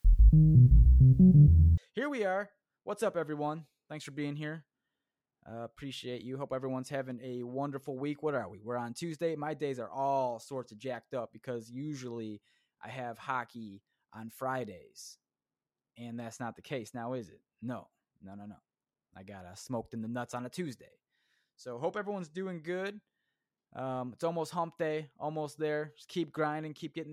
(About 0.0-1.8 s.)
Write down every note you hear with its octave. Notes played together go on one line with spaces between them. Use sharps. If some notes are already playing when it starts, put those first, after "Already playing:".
E1
G#1
D#3
B2
A1
B1
C3
F#3
D3
E2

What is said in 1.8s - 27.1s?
here we are. What's up, everyone? Thanks for being here. Uh, appreciate you. Hope everyone's having a wonderful week. What are we? We're on Tuesday. My days are all sorts of jacked up because usually I have hockey on Fridays. And that's not the case now, is it? No, no, no, no. I got uh, smoked in the nuts on a Tuesday. So hope everyone's doing good. Um, it's almost hump day, almost there. Just keep grinding, keep getting